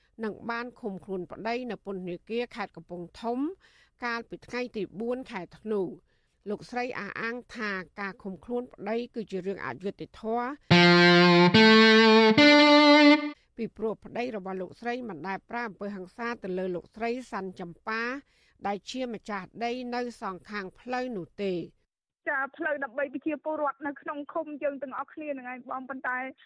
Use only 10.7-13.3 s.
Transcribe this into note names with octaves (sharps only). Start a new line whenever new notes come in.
F3
A3
D4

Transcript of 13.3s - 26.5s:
ពីព្រោះប្តីរបស់លោកស្រីមិនដែលប្រើអំពើហិង្សាទៅលើលោកស្រីសាន់ចម្ប៉ាដែលជាម្ចាស់ដីនៅសងខាងផ្លូវនោះទេចាផ្លូវដើម្បីប្រជាពលរដ្ឋនៅក្នុងឃុំយើងទាំងអស់គ្នាហ្នឹងឯងបងប៉ុន្តែ